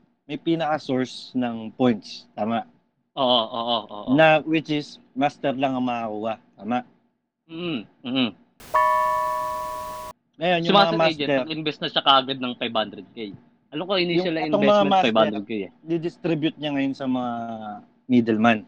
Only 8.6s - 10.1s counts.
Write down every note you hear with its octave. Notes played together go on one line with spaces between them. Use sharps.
D#5 B5 C#6 A6